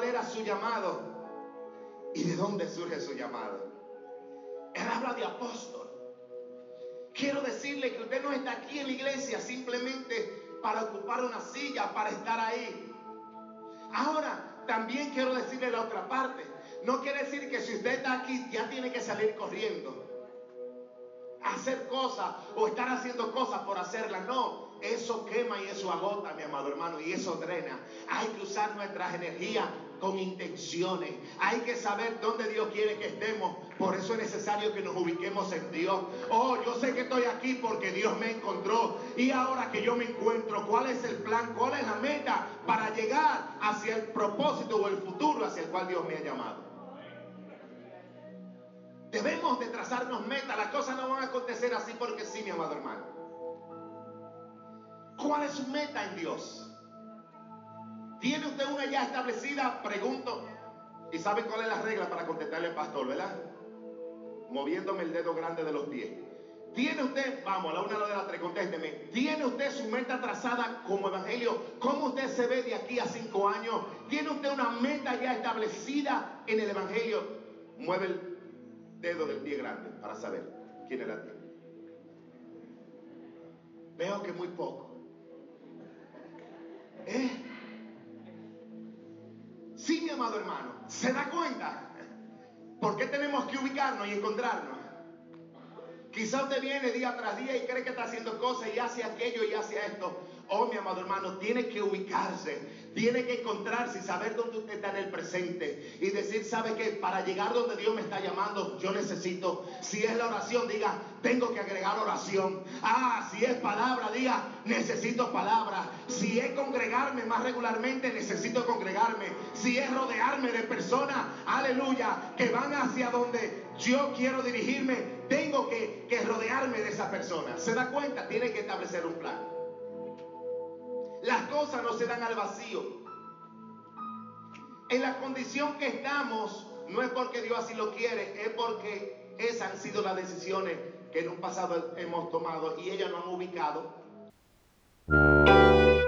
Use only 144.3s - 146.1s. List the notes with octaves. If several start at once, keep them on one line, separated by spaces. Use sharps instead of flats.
D2 F6
G4 B4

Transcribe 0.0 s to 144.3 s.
era su llamado y de dónde surge su llamado. Él habla de apóstol. Quiero decirle que usted no está aquí en la iglesia simplemente para ocupar una silla, para estar ahí. Ahora, también quiero decirle la otra parte. No quiere decir que si usted está aquí ya tiene que salir corriendo. Hacer cosas o estar haciendo cosas por hacerlas. No, eso quema y eso agota, mi amado hermano, y eso drena. Hay que usar nuestras energías con intenciones. Hay que saber dónde Dios quiere que estemos. Por eso es necesario que nos ubiquemos en Dios. Oh, yo sé que estoy aquí porque Dios me encontró. Y ahora que yo me encuentro, ¿cuál es el plan? ¿Cuál es la meta para llegar hacia el propósito o el futuro hacia el cual Dios me ha llamado? Debemos de trazarnos metas. Las cosas no van a acontecer así porque sí, mi amado hermano. ¿Cuál es su meta en Dios? ¿Tiene usted una ya establecida? Pregunto. ¿Y sabe cuál es la regla para contestarle al pastor, verdad? Moviéndome el dedo grande de los pies. ¿Tiene usted, vamos, a la una, a la de las tres, contésteme, ¿tiene usted su meta trazada como evangelio? ¿Cómo usted se ve de aquí a cinco años? ¿Tiene usted una meta ya establecida en el evangelio? Mueve el dedo del pie grande para saber quién era ti. Veo que muy poco. ¿Eh? Sí, mi amado hermano, ¿se da cuenta? ¿Por qué tenemos que ubicarnos y encontrarnos? Quizá usted viene día tras día y cree que está haciendo cosas y hace aquello y hace esto. Oh, mi amado hermano, tiene que ubicarse, tiene que encontrarse y saber dónde usted está en el presente y decir, ¿sabe qué? Para llegar donde Dios me está llamando, yo necesito, si es la oración, diga, tengo que agregar oración. Ah, si es palabra, diga, necesito palabra. Si es congregarme más regularmente, necesito congregarme. Si es rodearme de personas, aleluya, que van hacia donde yo quiero dirigirme, tengo que, que rodearme de esa persona. ¿Se da cuenta? Tiene que establecer un plan. Las cosas no se dan al vacío. En la condición que estamos, no es porque Dios así lo quiere, es porque esas han sido las decisiones que en un pasado hemos tomado y ellas nos han ubicado